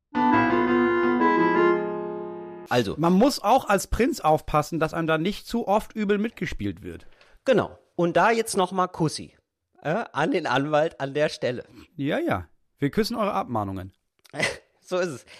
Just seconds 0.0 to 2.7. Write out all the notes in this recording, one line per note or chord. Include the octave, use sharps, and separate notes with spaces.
B3 D4
B1 E4
B3 F4
B3 F4
B3
B3
G#3 E4
F3 E4
G#3 F4